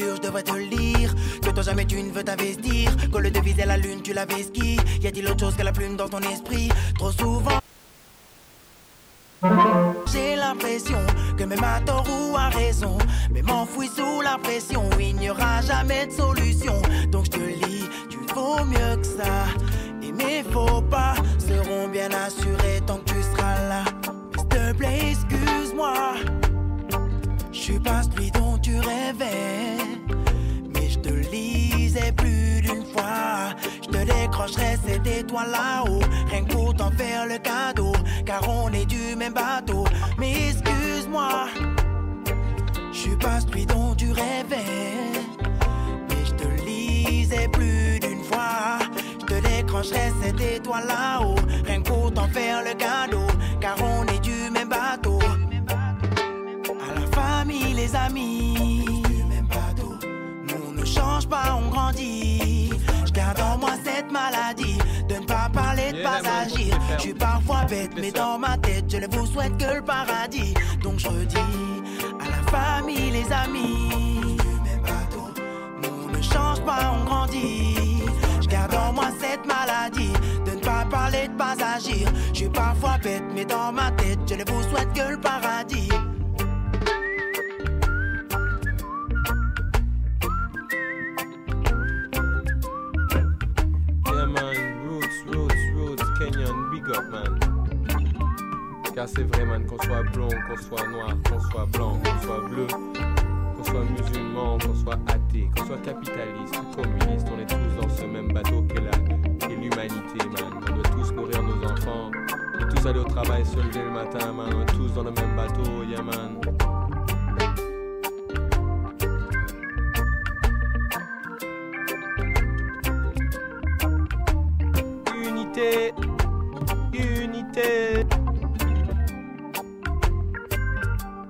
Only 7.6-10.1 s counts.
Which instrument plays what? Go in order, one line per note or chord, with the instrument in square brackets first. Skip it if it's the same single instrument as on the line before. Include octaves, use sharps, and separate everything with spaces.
[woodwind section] F#3
A3
F4
A3
F3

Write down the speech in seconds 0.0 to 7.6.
dur, je devrais te le dire. Que toi jamais tu ne veux t'investir. Que le devise est la lune, tu l'avais ski. Y a-t-il autre chose que la plume dans ton esprit? Trop souvent